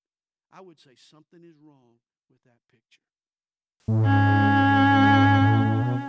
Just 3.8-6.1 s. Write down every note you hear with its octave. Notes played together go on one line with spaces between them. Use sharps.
A2
G#2 C#4
G#2
A2
A2
B2